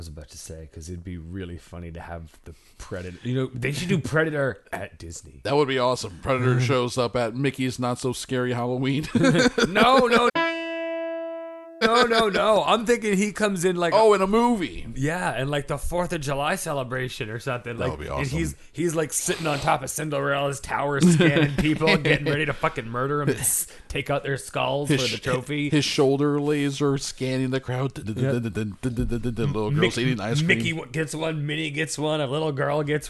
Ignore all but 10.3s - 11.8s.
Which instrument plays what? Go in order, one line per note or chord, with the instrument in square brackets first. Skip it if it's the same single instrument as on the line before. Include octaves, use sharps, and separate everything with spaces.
[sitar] E4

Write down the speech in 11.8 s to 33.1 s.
no, no, no. I'm thinking he comes in like oh, in a movie. Yeah, and like the Fourth of July celebration or something. Like, would be And awesome. he's he's like sitting on top of Cinderella's tower, scanning people, and getting ready to fucking murder them, and take out their skulls for the trophy. His shoulder laser scanning the crowd. The little girls eating ice cream. Mickey gets one, Minnie gets one, a little girl gets